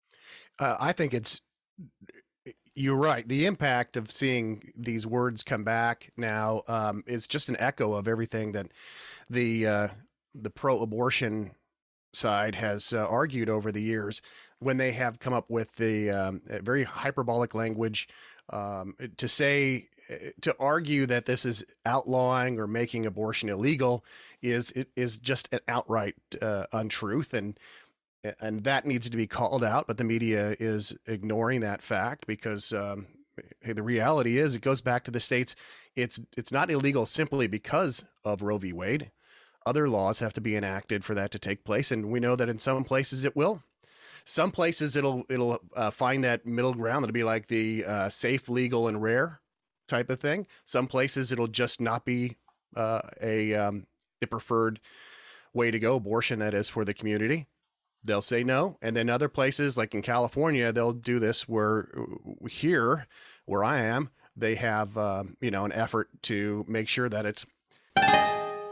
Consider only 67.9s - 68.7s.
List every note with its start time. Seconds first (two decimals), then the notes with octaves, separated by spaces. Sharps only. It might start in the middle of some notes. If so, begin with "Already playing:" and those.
67.97 G5
68.02 A5
68.08 G#4
68.13 D#5